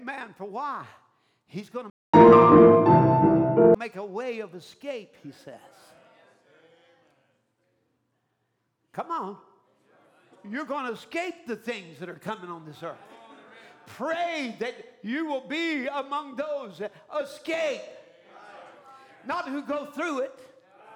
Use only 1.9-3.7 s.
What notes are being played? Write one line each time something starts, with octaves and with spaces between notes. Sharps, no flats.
A1 A2 F3 A#3 A#5
C6
D6
C6
A1 A2 F3 A#3
C2 C3 E3 A5
C2 C3 E3
F3 A3 A#4